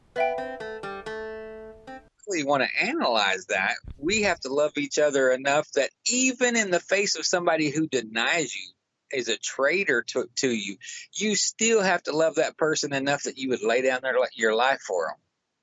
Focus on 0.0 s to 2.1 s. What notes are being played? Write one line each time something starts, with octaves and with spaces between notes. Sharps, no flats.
B3 B4 E5 G5
C4
A3
G3
A3
C4